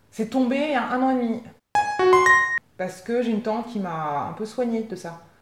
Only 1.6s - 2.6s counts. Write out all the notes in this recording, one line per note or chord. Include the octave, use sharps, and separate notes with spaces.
G#5
F#4
C6
A#6